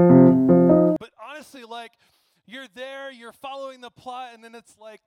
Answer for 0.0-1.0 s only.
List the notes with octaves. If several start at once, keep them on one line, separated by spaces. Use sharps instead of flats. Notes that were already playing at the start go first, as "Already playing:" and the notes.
Already playing: F3
C3
C3
F3
D#4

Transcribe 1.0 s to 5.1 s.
But honestly, like, you're there, you're following the plot, and then it's like